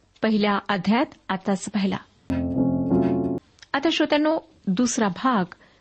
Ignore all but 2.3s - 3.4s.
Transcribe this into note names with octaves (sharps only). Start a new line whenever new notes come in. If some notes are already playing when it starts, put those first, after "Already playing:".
Already playing: F2 C3 F3 A3 C#4
F2 C3 F3 A3 C#4
C3 F#3 A3 C#4 F4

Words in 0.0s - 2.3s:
पहिल्या अध्यायात आताच पाहिला.